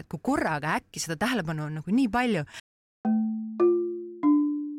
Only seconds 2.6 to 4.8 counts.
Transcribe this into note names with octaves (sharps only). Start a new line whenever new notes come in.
A3
F4
D4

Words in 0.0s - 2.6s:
et kui korraga äkki seda tähelepanu on nagu nii palju,